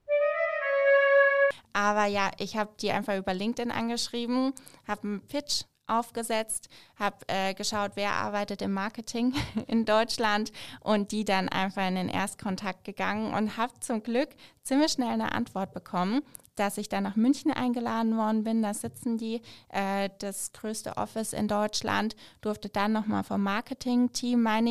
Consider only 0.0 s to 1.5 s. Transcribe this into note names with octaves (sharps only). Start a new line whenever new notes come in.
D5
D#5
E5
D#5
C#5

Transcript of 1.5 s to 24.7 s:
Aber ja, ich habe die einfach über LinkedIn angeschrieben, habe einen Pitch aufgesetzt, habe äh, geschaut, wer arbeitet im Marketing in Deutschland und die dann einfach in den Erstkontakt gegangen und habe zum Glück ziemlich schnell eine Antwort bekommen, dass ich dann nach München eingeladen worden bin. Da sitzen die, äh, das größte Office in Deutschland, durfte dann nochmal vom Marketing-Team meine